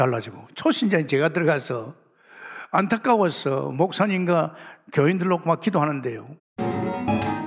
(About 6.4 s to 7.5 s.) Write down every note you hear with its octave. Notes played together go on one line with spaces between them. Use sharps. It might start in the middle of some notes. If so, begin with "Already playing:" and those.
A#2 C#3 F3 F#3 A#3
A2 C#3 F#3
F#3 A#4
B3
D2 A2 E4 C#5 D5 G#5
D#3 D#4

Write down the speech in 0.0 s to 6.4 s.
달라지고. 초신자인 제가 들어가서 안타까워서 목사님과 교인들로 막 기도하는데요.